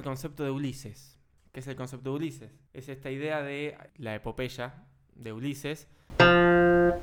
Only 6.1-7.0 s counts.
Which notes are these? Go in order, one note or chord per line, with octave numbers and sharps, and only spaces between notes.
F3